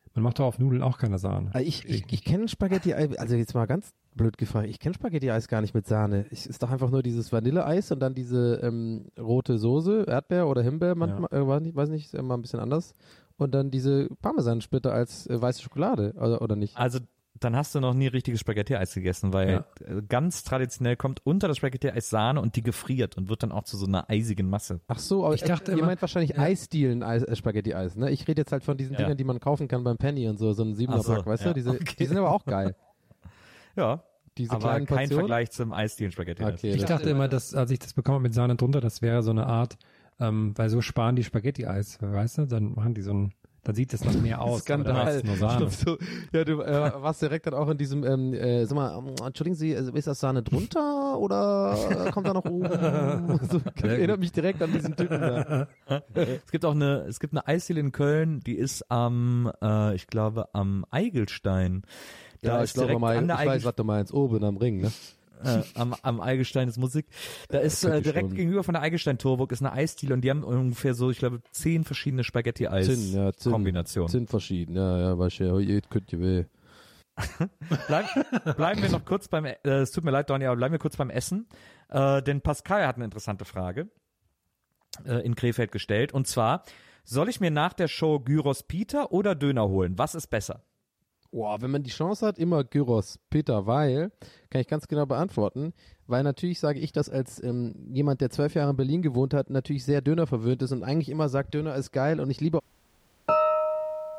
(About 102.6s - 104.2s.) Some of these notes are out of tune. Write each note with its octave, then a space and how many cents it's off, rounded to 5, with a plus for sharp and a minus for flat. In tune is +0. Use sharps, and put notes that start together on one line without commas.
D#5 +0 A#5 +0 E6 -10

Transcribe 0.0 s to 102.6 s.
Man macht doch auf Nudeln auch keine Sahne. Ah, ich ich, ich kenne Spaghetti-Eis, also jetzt mal ganz blöd gefragt, ich kenne Spaghetti-Eis gar nicht mit Sahne. Ich, ist doch einfach nur dieses Vanilleeis und dann diese ähm, rote Soße, Erdbeer oder Himbeer, manchmal, äh, weiß nicht, weiß nicht, ist immer ein bisschen anders. Und dann diese Parmesansplitter als äh, weiße Schokolade, oder, oder nicht? Also dann hast du noch nie richtiges Spaghetti-Eis gegessen, weil äh, ganz traditionell kommt unter das Spaghetti-Eis Sahne und die gefriert und wird dann auch zu so einer eisigen Masse. Ach so, aber Ich dachte ihr immer- meint wahrscheinlich Eisdielen Eis, äh, Spaghetti-Eis, ne? Ich rede jetzt halt von diesen Ja. Dingern, die man kaufen kann beim Penny und so, so ein siebener Ach so, weißt ja, du? Diese, okay. die sind aber auch geil. Ja, Diese aber kleinen kein Portionen. Vergleich zum Eisdielen Spaghetti-Eis. Okay, Ich dachte immer, dass, als ich das bekomme mit Sahne drunter, das wäre so eine Art, ähm, weil so sparen die Spaghetti-Eis, weißt du? Dann machen die so ein, dann sieht das noch mehr aus. Skandal. es Sahne. So, ja, du äh, warst direkt dann auch in diesem, ähm, äh, sag mal, ähm, entschuldigen Sie, also ist das Sahne drunter oder äh, kommt da noch oben? so, erinnert mich direkt an diesen Typen da. Es gibt auch eine, es gibt eine Eisdiele in Köln, die ist am, äh, ich glaube, am Eigelstein. Da ist direkt mal, an ich weiß, was du meinst, oben am Ring, ne? Äh, am, am Eigelstein ist Musik. Da ist äh, direkt gegenüber von der Eigelstein-Torburg ist eine Eisdiele und die haben ungefähr so, ich glaube, zehn verschiedene ja. Spaghetti-Eis-Kombinationen. Zinn verschieden, ja, ja, weißt du, ja, jetzt könnt ihr weh. Bleib, bleiben wir noch kurz beim, äh, es tut mir leid, Donny, aber bleiben wir kurz beim Essen. Äh, denn Pascal hat eine interessante Frage äh, in Krefeld gestellt. Und zwar, soll ich mir nach der Show Gyros Peter oder Döner holen? Was ist besser? Boah, wenn man die Chance hat, immer Gyros, Peter, weil, kann ich ganz genau beantworten, weil natürlich sage ich das als ähm, jemand, der zwölf Jahre in Berlin gewohnt hat, natürlich sehr Döner verwöhnt ist und eigentlich immer sagt, Döner ist geil und ich liebe